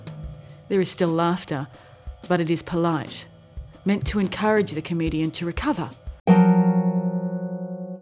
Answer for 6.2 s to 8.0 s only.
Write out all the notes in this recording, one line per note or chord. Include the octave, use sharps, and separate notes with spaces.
F3 F#3 A#4 G5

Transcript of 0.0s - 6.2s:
There is still laughter, but it is polite, meant to encourage the comedian to recover,